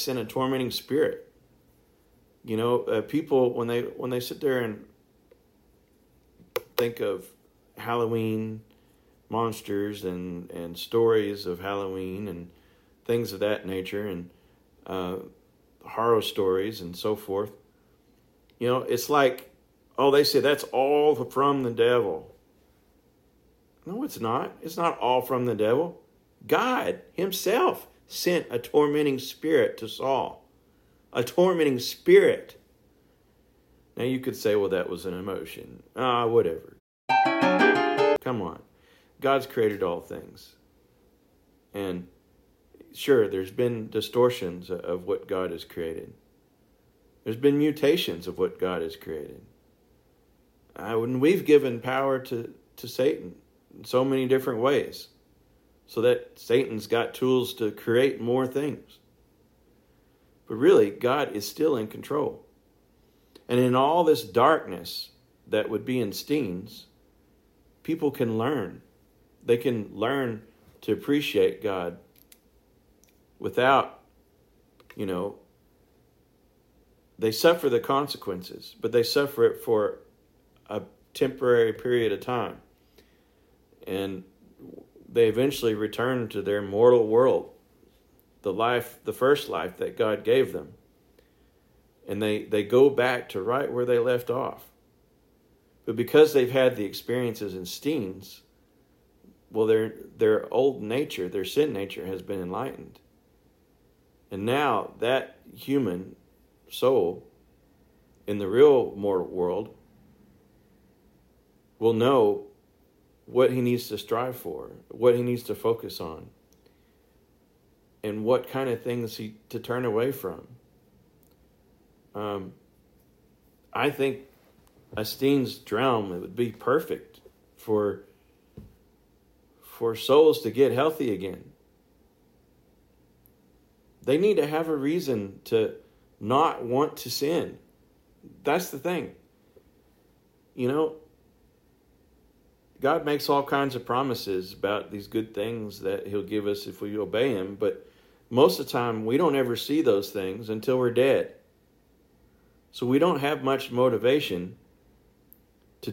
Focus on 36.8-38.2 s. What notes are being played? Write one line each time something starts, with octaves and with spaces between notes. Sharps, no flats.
G5 A5
C#4 E4
F#3 C#4 D4 C#5 G#5
A#3 B3 D4 E4 G4 G#4
F4 G#4
D4 G#4 A4